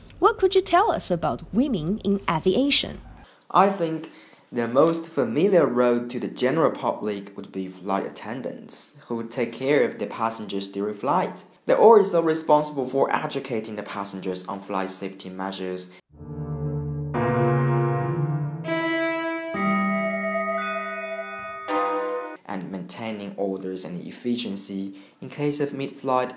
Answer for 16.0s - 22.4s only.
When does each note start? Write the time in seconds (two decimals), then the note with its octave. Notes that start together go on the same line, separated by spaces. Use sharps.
16.15 D#2 D3
17.14 A#2 C#3 A#3 B3
17.98 D3 E3
18.66 E4
19.54 G3 E5 D#6 A#6 C#7
20.58 F#6 D#7
21.68 G3 D#4 F4 B4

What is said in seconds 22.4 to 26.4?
and maintaining orders and efficiency in case of mid-flight